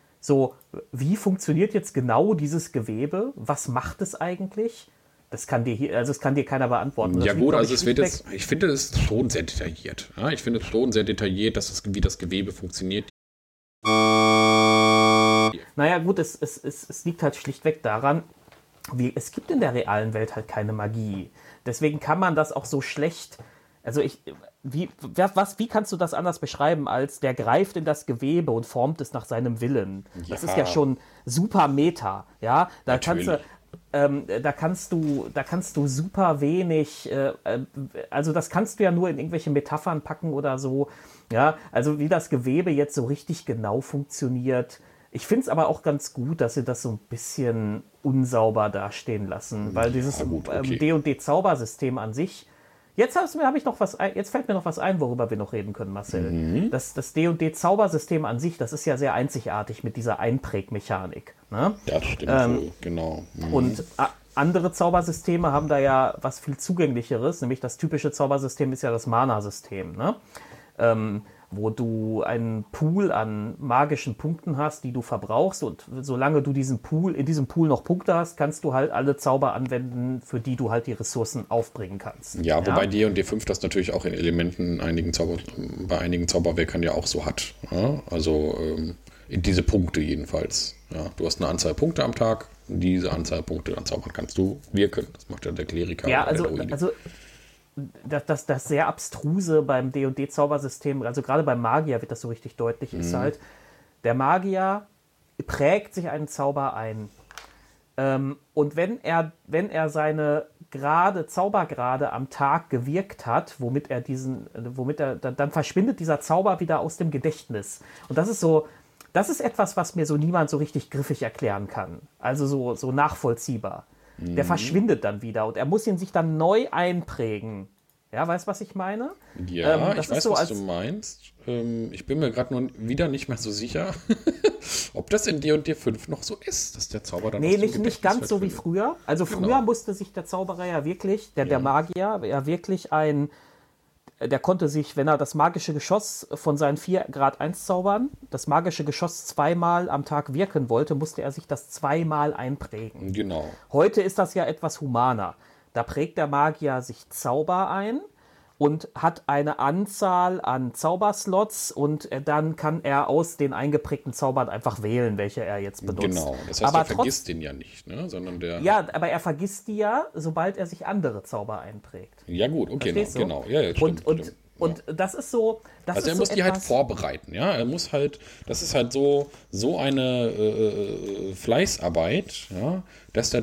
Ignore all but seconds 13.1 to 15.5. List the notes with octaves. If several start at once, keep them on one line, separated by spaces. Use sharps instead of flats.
A2 C#6 D6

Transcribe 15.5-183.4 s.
Die, Naja, gut, es, es, es, es liegt halt schlichtweg daran, wie, es gibt in der realen Welt halt keine Magie. Deswegen kann man das auch so schlecht. Also ich, wie, was, wie kannst du das anders beschreiben, als der greift in das Gewebe und formt es nach seinem Willen? Das Ja. ist ja schon super Meta, ja. Da kannst du, Natürlich. Ähm, da kannst du, da kannst du super wenig, äh, äh, also das kannst du ja nur in irgendwelche Metaphern packen oder so. Ja, also wie das Gewebe jetzt so richtig genau funktioniert. Ich finde es aber auch ganz gut, dass sie das so ein bisschen unsauber dastehen lassen, weil dieses gut, okay. ähm, D&D-Zaubersystem an sich, Jetzt habe hab ich noch was, ein- jetzt fällt mir noch was ein, worüber wir noch reden können, Marcel. Mhm. Das, das D&D-Zaubersystem an sich, das ist ja sehr einzigartig mit dieser Einprägmechanik. Ne? das stimmt Ähm, so, genau. Mhm. Und andere Zaubersysteme haben da ja was viel zugänglicheres, nämlich das typische Zaubersystem ist ja das Mana-System, ne? ähm, wo du einen Pool an magischen Punkten hast, die du verbrauchst und solange du diesen Pool, in diesem Pool noch Punkte hast, kannst du halt alle Zauber anwenden, für die du halt die Ressourcen aufbringen kannst. Ja, wobei D und D5 das natürlich auch in Elementen einigen Zauber, bei einigen Zauberwerkern ja auch so hat. Ja? Also ähm, in diese Punkte jedenfalls. Ja? Du hast eine Anzahl Punkte am Tag. Diese Anzahl Punkte an Zaubern kannst du wirken. Das macht ja der Kleriker. Ja, also, also das, das, das sehr abstruse beim D&D-Zaubersystem, also gerade beim Magier wird das so richtig deutlich, ist halt, der Magier prägt sich einen Zauber ein. Ähm, und wenn er, wenn er seine Grade, Zaubergrade am Tag gewirkt hat, womit er diesen, womit er, dann, dann verschwindet dieser Zauber wieder aus dem Gedächtnis. Und das ist so, das ist etwas, was mir so niemand so richtig griffig erklären kann. Also so, so nachvollziehbar. Der verschwindet dann wieder und er muss ihn sich dann neu einprägen. Ja, weißt du, was ich meine? Ja, Ähm, ich weiß, so, was du meinst. Ähm, ich bin mir gerade nur wieder nicht mehr so sicher, ob das in D&D 5 noch so ist, dass der Zauber dann Nee, nicht, nicht ganz so wie früher. Also früher Genau. musste sich der Zauberer ja wirklich, der, der Magier, ja wirklich ein, der konnte sich, wenn er das magische Geschoss von seinen 4 Grad 1 Zaubern, das magische Geschoss zweimal am Tag wirken wollte, musste er sich das zweimal einprägen. Genau. Heute ist das ja etwas humaner. Da prägt der Magier sich Zauber ein und hat eine Anzahl an Zauberslots und äh, dann kann er aus den eingeprägten Zaubern einfach wählen, welche er jetzt benutzt. Genau, das heißt, aber er vergisst den ja nicht, ne? sondern der. Ja, aber er vergisst die ja, sobald er sich andere Zauber einprägt. Ja, gut, okay, genau. genau. Ja, ja, stimmt, und und, stimmt. Und das ist so. Das Also ist er so muss die halt vorbereiten, ja. Er muss halt, das ist halt so, so eine äh, äh, Fleißarbeit, ja, dass er